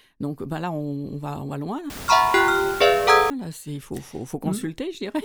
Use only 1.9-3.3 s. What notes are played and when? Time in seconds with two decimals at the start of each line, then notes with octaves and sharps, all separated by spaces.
2.08 E5 F#5 A#5 B5 C#6 F6
2.34 F4 G4 G5 F#6
2.48 F6
2.80 G#4 B4 D5 E5 F5
3.07 A4 F#5 A#5 D#6 E6 G#6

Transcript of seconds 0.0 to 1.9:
Donc, ben là, on, on va, on va loin.